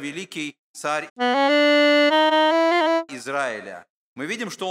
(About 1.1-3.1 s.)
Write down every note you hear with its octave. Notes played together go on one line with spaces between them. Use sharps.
B3
C#4
D4
D#4
D#4
E4
F4
D#4
E4